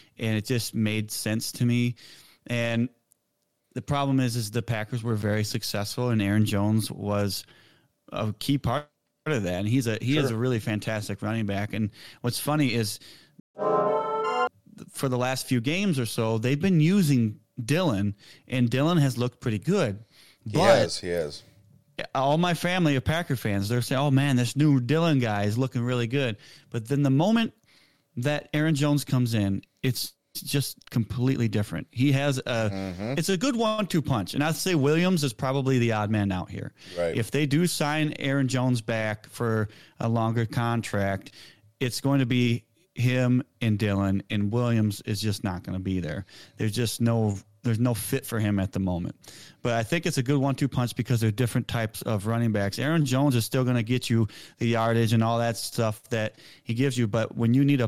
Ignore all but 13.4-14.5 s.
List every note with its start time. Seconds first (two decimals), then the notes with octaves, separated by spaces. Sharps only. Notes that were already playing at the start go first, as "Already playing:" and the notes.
13.57 F2 D3 G3 G#3 C4
13.86 A4
14.23 B3 C6 F6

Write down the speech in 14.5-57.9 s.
for the last few games or so, they've been using Dillon, and Dillon has looked pretty good. He has, he has all my family of Packer fans, they're saying, "Oh man, this new Dillon guy is looking really good." But then the moment that Aaron Jones comes in, it's just completely different. He has a mm-hmm. it's a good one-two punch, and I'd say Williams is probably the odd man out here. Right. If they do sign Aaron Jones back for a longer contract, it's going to be him and Dillon and Williams is just not going to be there. There's just no there's no fit for him at the moment. But I think it's a good one-two punch because they're different types of running backs. Aaron Jones is still going to get you the yardage and all that stuff that he gives you, but when you need a